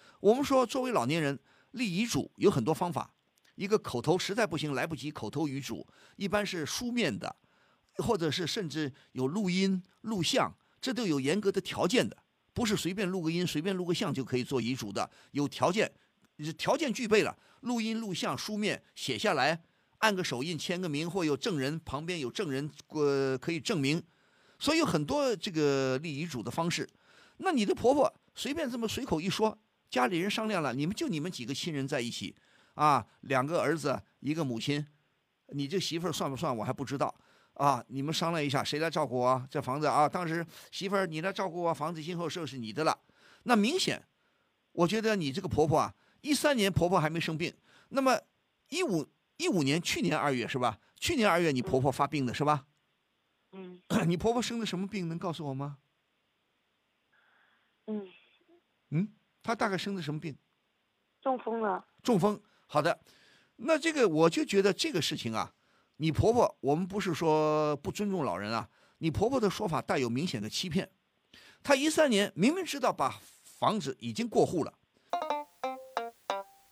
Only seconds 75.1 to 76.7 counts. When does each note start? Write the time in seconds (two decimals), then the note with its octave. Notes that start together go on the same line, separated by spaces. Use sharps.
75.13 F4
75.22 D#4
75.30 D4
75.64 C4
75.97 A#3
76.30 G3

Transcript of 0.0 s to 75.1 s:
我们说，作为老年人立遗嘱有很多方法，一个口头实在不行来不及，口头遗嘱一般是书面的，或者是甚至有录音、录像，这都有严格的条件的，不是随便录个音、随便录个像就可以做遗嘱的，有条件，条件具备了，录音、录像、书面写下来，按个手印、签个名，或有证人旁边有证人，呃，可以证明。所以有很多这个立遗嘱的方式。那你的婆婆随便这么随口一说，家里人商量了，你们就你们几个亲人在一起，啊，两个儿子一个母亲，你这媳妇儿算不算我还不知道啊，你们商量一下谁来照顾我这房子啊？当时媳妇儿你来照顾我，房子今后就是你的了。那明显，我觉得你这个婆婆啊，一三年婆婆还没生病，那么一五一五年去年二月是吧？去年二月你婆婆发病的是吧？嗯 你婆婆生的什么病？能告诉我吗？嗯，嗯，她大概生的什么病？中风了。中风。好的，那这个我就觉得这个事情啊，你婆婆，我们不是说不尊重老人啊，你婆婆的说法带有明显的欺骗。她一三年明明知道把房子已经过户了，